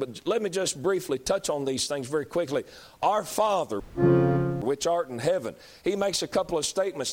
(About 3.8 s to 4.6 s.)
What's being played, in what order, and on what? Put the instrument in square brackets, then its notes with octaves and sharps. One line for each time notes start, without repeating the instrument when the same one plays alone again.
[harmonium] F2 F4 [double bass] C#3 F3